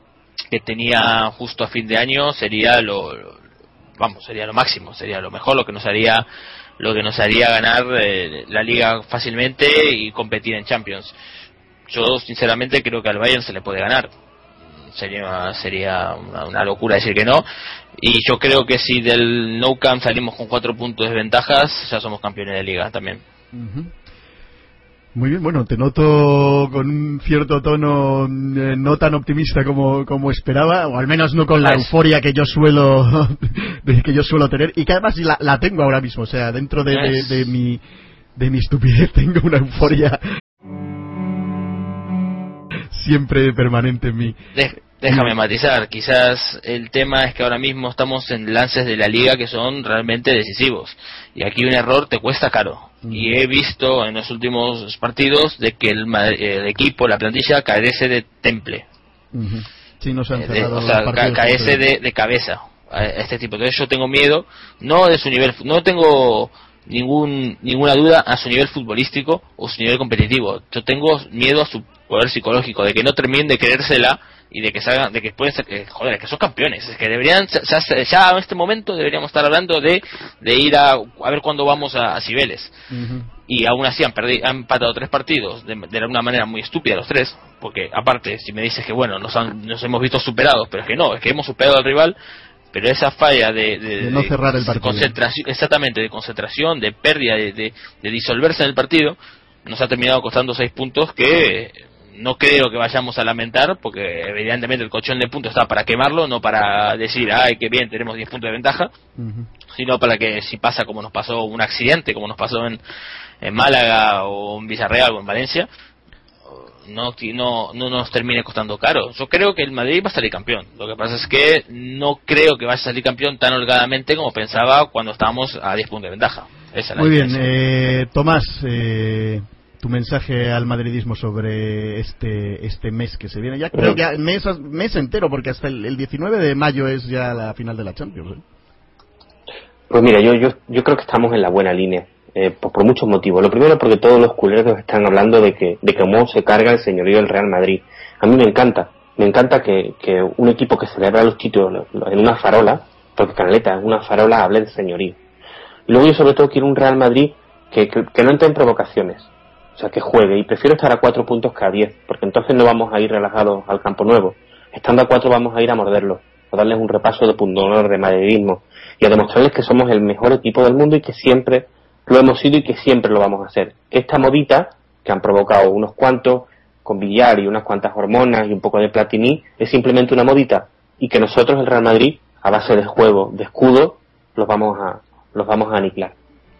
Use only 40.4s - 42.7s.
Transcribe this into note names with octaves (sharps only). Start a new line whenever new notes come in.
G2 D3 F#3
F#3
F#3